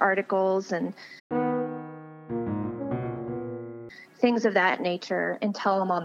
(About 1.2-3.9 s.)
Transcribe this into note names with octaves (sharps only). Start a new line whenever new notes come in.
D#3 B3
A#2 A#3
G#2
A#2
C#4
B2
A#2
A#2
A#2 B3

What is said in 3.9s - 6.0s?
things of that nature and tell them on